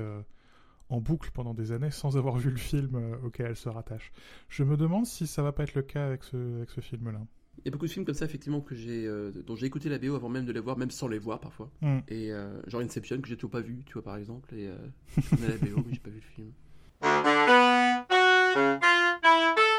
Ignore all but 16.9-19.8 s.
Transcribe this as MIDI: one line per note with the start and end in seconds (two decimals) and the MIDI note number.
17.03 17.18 38
17.24 17.47 50
17.47 17.94 59
18.11 18.53 66
18.55 18.72 49
18.82 19.09 65
19.24 19.49 64
19.57 19.76 69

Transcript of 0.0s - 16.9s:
euh, en boucle pendant des années sans avoir vu le film euh, auquel elle se rattache. Je me demande si ça va pas être le cas avec ce, avec ce film-là. Il y a beaucoup de films comme ça, effectivement, que j'ai, euh, dont j'ai écouté la BO avant même de les voir, même sans les voir parfois. Hmm. Et euh, genre Inception, que j'ai toujours pas vu, tu vois, par exemple. Et euh, je connais la BO, mais j'ai pas vu le film.